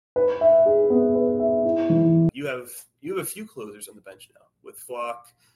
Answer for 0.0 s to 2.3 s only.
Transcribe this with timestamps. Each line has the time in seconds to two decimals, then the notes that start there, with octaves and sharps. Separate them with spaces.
0.16 B4
0.41 E5
0.66 G#4
0.90 B3
1.16 B4
1.40 E5
1.64 E4
1.90 E3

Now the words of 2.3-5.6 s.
You have you have a few closers on the bench now with Flach.